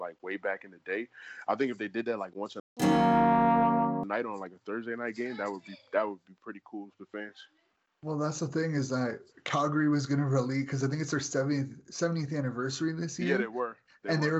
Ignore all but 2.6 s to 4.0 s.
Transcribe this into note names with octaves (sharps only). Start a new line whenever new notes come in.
D#3 F#3 A#3 C#4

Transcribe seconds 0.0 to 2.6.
like way back in the day. I think if they did that like once a